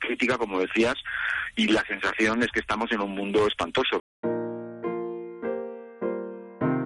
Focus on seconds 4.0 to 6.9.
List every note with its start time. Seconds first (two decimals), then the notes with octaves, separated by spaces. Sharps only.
4.23 A#2 F3 D#4 A#4
4.83 F3 A#3 F4 A#4
5.42 A#3 G4 C5
6.01 G3 A#3 F4 C5
6.61 C3 D#3 C4 F4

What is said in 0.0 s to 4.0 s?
crítica, como decías, y la sensación es que estamos en un mundo espantoso.